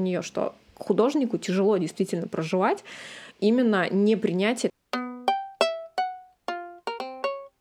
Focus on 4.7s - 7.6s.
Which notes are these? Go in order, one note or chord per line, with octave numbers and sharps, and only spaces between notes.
B3
G5
E5
F#5
F4
A#4
C4
C#5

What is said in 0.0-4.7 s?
нее, что художнику тяжело действительно проживать именно не принятие,